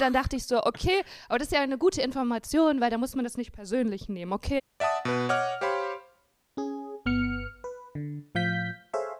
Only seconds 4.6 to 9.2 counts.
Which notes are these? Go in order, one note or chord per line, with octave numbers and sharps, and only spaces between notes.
D5 E5 F#5 A5 D#6
B2 B4
C#5 D#5 F#5 D6 F6
G4 C5 C#5 F5 B5 C6
C#4 G#4
G1 B3 F6 C#7
B4
D3
A2 F3 F5 G6 B6
G#4 A4 C5 C#5 E5 F5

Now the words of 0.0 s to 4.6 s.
dann dachte ich so, okay, aber das ist ja eine gute Information, weil da muss man das nicht persönlich nehmen. Okay,